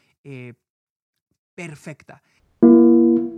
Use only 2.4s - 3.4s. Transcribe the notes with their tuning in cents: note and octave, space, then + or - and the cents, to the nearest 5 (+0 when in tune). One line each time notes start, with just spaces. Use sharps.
A#3 +35 E4 +30